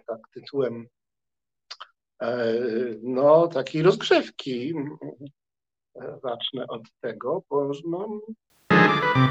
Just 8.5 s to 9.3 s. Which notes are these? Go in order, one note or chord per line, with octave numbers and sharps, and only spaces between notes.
D3 D#3 F3 G#3 G#4 A4
D6
B4
C3 D6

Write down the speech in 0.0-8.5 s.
tak tytułem e, no, takiej rozgrzewki. E, zacznę od tego, bo no,